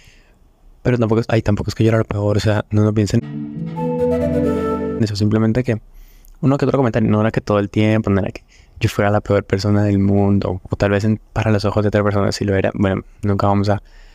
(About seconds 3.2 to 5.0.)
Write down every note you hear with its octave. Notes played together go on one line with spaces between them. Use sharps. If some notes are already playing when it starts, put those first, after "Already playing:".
Already playing: D3 A3
A3
E3
B3 A5
E2 B4
E5
D3 D5
B4
G3 A4
B3